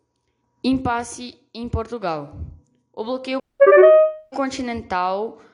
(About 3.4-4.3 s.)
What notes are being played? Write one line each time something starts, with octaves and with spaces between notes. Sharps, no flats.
C#5
G4
D5
F#4
D#5